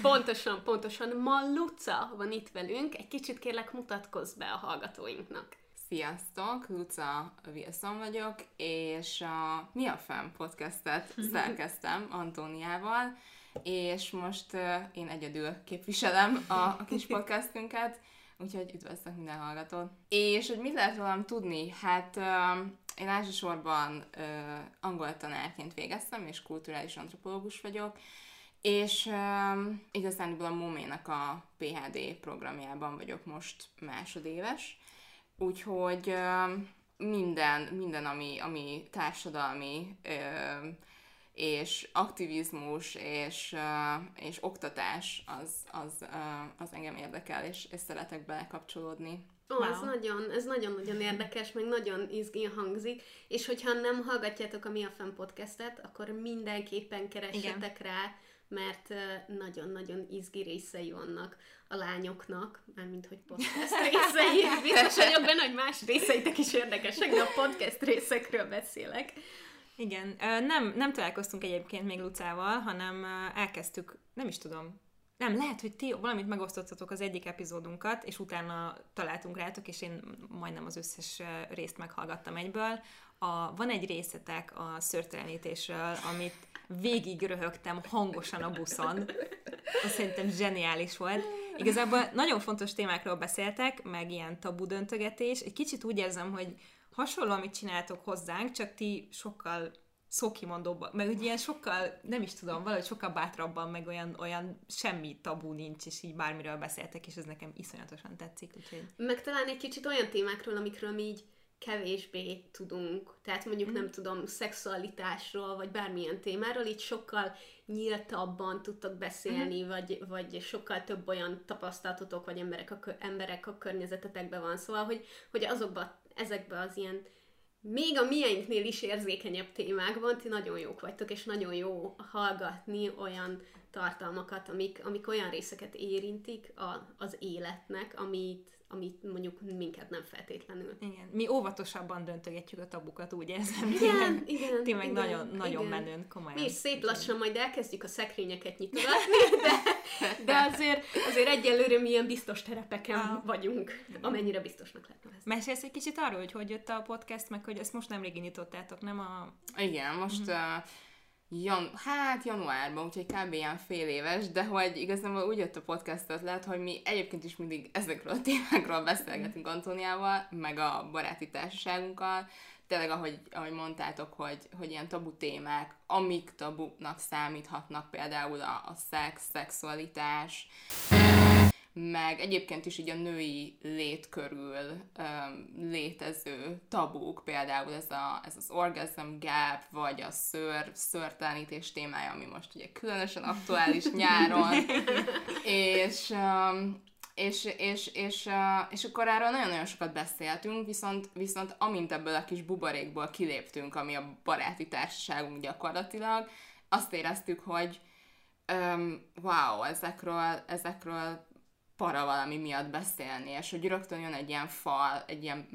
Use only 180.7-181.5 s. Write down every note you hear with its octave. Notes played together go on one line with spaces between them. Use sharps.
F#2 G#3